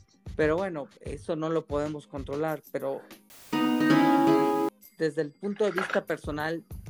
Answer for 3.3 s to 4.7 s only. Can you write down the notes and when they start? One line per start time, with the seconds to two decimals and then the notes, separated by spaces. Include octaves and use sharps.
3.53 B3 D#4
3.80 D#4
3.90 C#4 E4
4.27 E4 G#4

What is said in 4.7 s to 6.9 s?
desde el punto de vista personal,